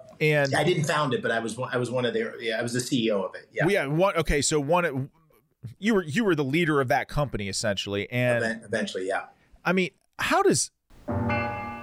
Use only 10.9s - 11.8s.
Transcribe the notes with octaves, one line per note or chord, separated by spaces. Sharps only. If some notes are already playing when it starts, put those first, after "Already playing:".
G2 A#2 D4
G#5 D6 F#6 C7 D7 E7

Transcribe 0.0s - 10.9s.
And I didn't found it, but I was I was one of their yeah I was the CEO of it. Yeah. Yeah. One. Okay. So one. You were you were the leader of that company essentially, and eventually, yeah. I mean, how does